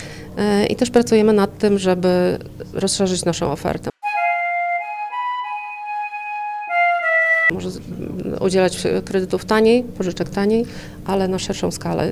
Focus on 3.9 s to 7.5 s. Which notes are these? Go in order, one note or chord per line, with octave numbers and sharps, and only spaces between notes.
G#5
F5
G#5
B5
G#5
F5
E5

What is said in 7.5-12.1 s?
Może udzielać kredytów taniej, pożyczek taniej, ale na szerszą skalę.